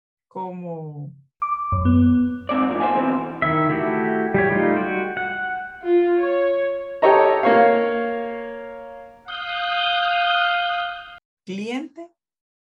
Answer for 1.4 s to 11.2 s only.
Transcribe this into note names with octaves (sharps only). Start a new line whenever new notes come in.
D6
F#2
B3
G#2 C4 D5
G2 A#2 F3
A4 C5 E5 F5 G#5
B2 E3 C4
D#3 E4 E5
A3 E4 F#4 G4
G3 G4 C#5
G3 A3 D#4 F4
F#4 G5
F#5
F4
C#5
G4 A4 C#5 D#5 A#5
A#3 C#5 F5
F5 D#6 F#6 G6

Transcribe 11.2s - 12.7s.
cliente